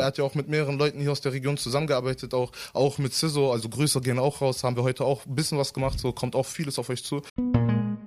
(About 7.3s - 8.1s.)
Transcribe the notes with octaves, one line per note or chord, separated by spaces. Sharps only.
B3
A#2
G#3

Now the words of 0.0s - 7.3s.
er hat ja auch mit mehreren Leuten hier aus der Region zusammengearbeitet, auch, auch mit Siso, also Grüße gehen auch raus, haben wir heute auch ein bisschen was gemacht, so kommt auch vieles auf euch zu.